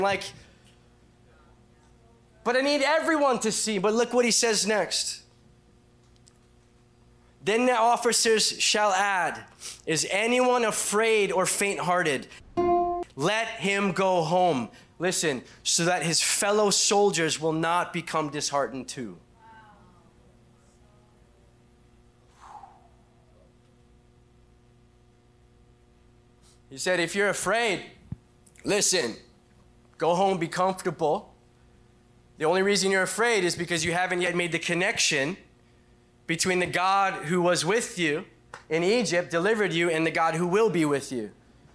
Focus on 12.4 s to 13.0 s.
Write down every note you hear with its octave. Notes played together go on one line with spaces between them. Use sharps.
F4